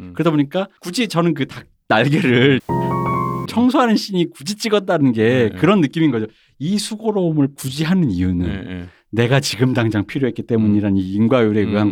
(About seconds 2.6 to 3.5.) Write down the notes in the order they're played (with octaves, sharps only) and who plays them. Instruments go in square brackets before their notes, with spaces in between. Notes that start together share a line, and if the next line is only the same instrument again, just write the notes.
[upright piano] C2 C3 F3 G#3 A#5
C#6
C#6
C6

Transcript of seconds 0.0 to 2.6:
그러다 보니까 굳이 저는 그닭 날개를 음.